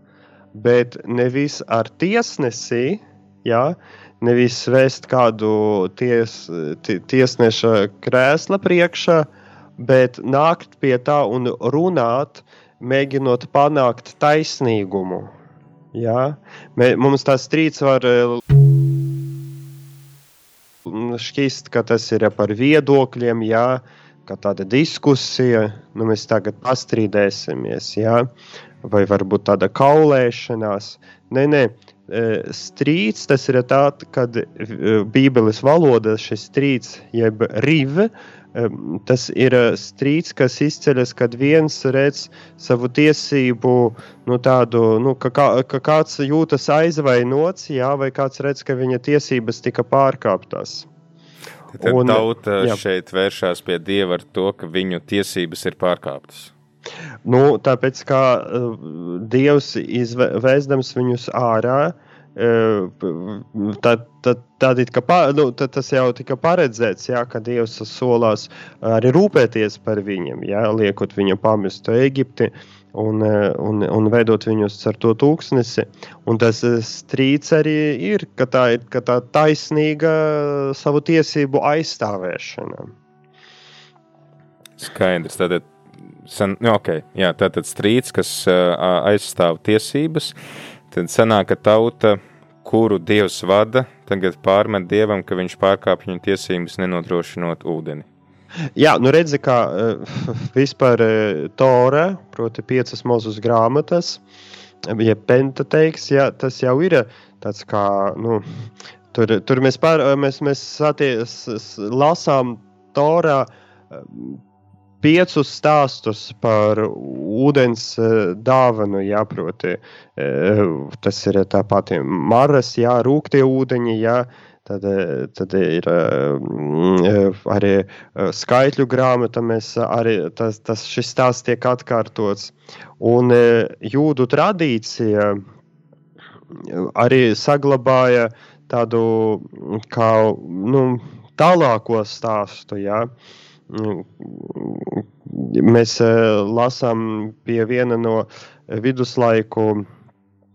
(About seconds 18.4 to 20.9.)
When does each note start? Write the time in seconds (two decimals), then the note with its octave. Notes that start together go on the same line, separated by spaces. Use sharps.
18.49 C#3 E4